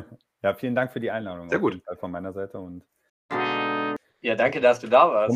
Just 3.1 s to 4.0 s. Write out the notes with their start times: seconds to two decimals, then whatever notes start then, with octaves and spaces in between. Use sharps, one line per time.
3.31 B2 D3 G#3 D#4 F5